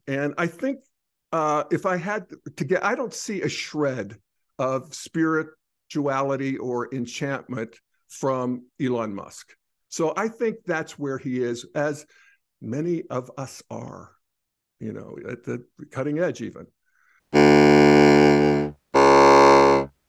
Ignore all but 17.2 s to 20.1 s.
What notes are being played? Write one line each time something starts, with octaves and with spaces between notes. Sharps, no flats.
D2
C#2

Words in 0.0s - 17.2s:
And I think uh, if I had to get, I don't see a shred of spirituality or enchantment from Elon Musk. So I think that's where he is, as many of us are, you know, at the cutting edge, even.